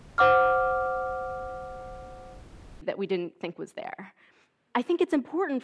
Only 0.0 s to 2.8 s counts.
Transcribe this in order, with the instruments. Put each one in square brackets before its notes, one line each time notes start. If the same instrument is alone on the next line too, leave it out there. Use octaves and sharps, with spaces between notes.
[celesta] C5 F#5 D6 F6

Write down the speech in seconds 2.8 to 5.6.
that we didn't think was there. I think it's important